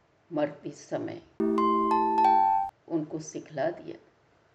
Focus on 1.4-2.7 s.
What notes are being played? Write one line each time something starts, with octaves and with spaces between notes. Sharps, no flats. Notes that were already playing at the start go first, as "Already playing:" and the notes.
Already playing: A3 E4 G4
C6
A5
A5
G5